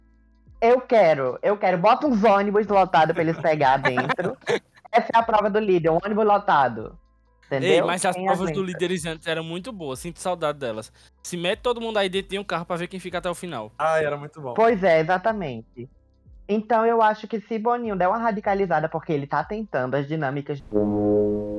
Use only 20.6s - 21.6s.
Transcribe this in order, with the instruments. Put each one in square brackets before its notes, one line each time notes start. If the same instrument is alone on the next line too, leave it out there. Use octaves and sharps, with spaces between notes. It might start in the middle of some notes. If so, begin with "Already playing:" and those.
[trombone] G#2